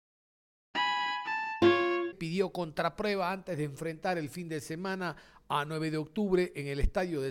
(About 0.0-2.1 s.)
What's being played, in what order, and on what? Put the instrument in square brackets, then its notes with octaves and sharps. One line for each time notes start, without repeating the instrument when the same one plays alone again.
[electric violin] G#5 B5
A5
[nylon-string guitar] F4 [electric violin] C#5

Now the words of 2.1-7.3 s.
pidió contraprueba antes de enfrentar el fin de semana a 9 de octubre en el estadio de